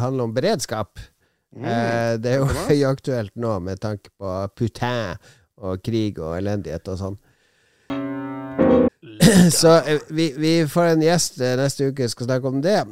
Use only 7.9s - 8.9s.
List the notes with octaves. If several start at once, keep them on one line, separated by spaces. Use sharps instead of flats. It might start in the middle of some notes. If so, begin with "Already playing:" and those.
Already playing: C3 C#4
F1 D#2 D#3 F#3 A#3 C4
B3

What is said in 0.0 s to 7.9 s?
handle om beredskap. Mm, Eh, det er jo høyaktuelt nå med tanke på Putin og krig og elendighet og sånn.